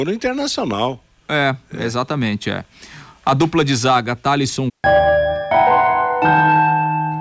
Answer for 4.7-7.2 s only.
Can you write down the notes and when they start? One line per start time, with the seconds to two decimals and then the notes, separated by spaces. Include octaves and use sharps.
4.84 D#2 D5 G5 G#6
5.51 E5 F#5 G5 A#5 B5
5.67 B4 A5 C6
6.22 D#3 D#4 F#5 G#5 A5 G6